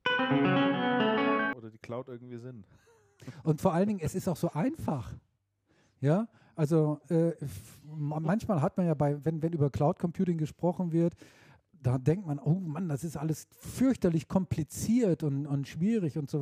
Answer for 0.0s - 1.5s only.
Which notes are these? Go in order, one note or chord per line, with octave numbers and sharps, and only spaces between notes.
B4
C4
C#3
F#3
C#4
B3
A3
C#4
G6